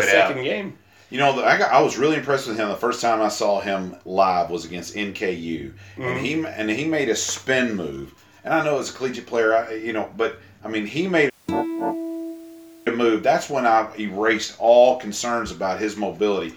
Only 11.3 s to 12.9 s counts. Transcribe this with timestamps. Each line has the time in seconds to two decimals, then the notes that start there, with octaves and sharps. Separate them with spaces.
11.48 F#2 D3 F#3 A#3 D4 E4
11.79 F#2 D3 F#3 A#3 D4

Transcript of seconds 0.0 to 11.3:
it out. second game. You know, I, got, I was really impressed with him. The first time I saw him live was against NKU, and he and he made a spin move. And I know as a collegiate player, I, you know, but I mean, he made